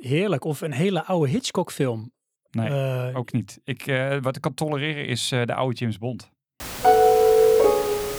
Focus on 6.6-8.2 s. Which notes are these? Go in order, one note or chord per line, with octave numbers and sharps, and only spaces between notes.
A4 B4 F#5
G#4 C#5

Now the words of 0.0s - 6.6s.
Heerlijk. Of een hele oude Hitchcock film. Nee, Eh, ook niet. Ik, eh, wat ik kan tolereren is eh, de oude James Bond.